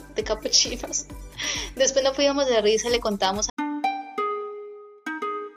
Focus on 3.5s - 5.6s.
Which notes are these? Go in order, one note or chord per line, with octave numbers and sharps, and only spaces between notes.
D4
G5
G#4
D#4
G#4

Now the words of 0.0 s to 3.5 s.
de capuchinos. Después no podíamos de risa, le contábamos